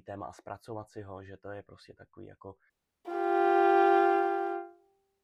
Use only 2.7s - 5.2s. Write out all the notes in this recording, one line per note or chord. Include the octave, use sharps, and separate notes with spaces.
F4 G4